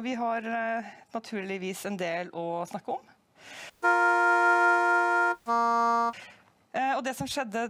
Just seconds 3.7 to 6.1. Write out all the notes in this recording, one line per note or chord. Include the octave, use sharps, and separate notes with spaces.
F4 A#4
A#3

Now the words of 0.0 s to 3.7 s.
vi har uh, naturligvis en del å snakke om.